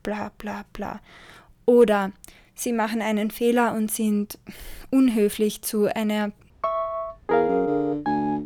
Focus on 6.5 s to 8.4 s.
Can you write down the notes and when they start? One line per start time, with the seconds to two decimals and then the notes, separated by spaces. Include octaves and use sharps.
6.64 E5 C#6
7.29 E2 G#4 A#4 F5
7.48 F#2
7.67 D3
8.06 D2 G#5